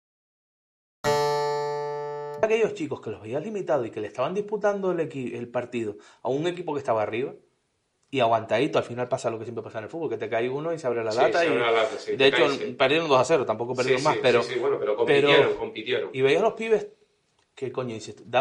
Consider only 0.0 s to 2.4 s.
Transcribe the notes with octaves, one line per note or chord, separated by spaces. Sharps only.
D3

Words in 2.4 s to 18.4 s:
a aquellos chicos que los veías limitados y que le estaban disputando el, el partido a un equipo que estaba arriba y aguantadito. Al final pasa lo que siempre pasa en el fútbol, que te cae uno y se abre la lata. y, la lata, sí, de hecho, cae, perdieron 2 a 0, tampoco perdieron más, pero, bueno, pero compitieron, pero- compitieron. Y veías a los pibes que coño da